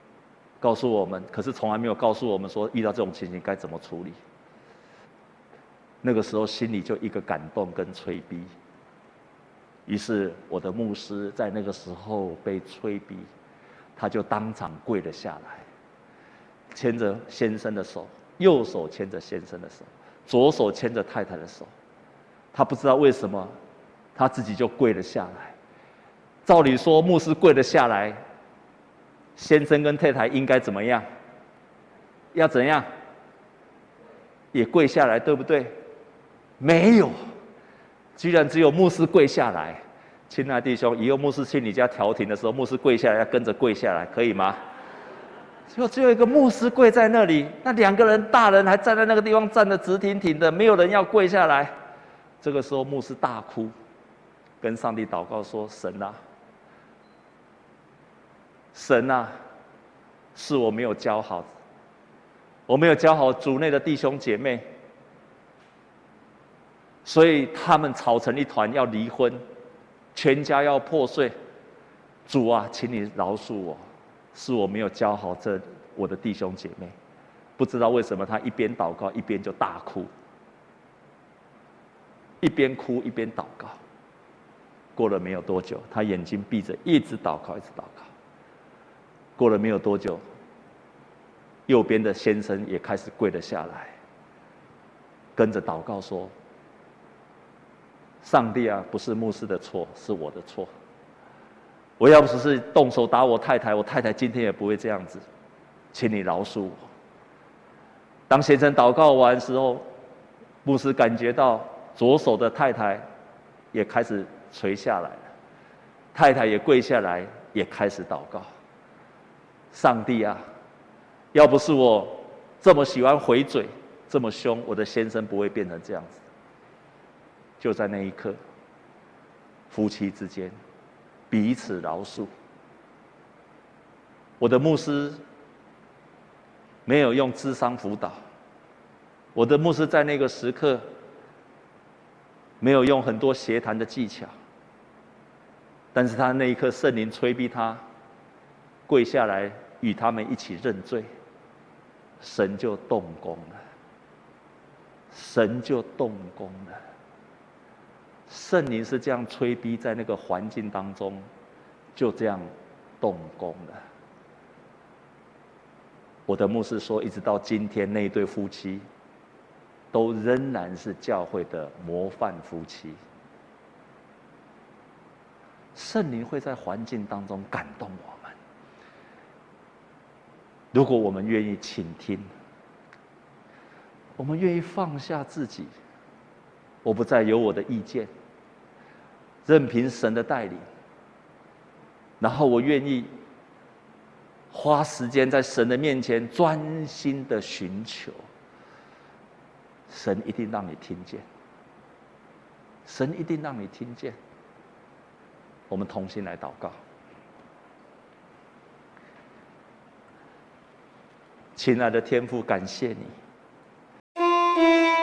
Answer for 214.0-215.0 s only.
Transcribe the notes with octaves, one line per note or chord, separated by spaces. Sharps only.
F4
E4